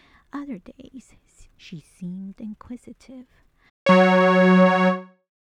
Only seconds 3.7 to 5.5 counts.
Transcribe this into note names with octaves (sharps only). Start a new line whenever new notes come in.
F#3 C#5